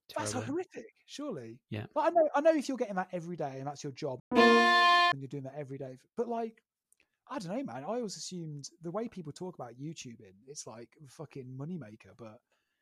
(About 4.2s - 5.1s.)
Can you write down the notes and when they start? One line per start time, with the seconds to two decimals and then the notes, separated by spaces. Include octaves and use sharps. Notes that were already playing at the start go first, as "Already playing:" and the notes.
4.31 B3
4.36 A#3 F4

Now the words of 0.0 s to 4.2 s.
that's Terrible. horrific. Surely, Yeah. But I know, I know if you're getting that every day and that's your job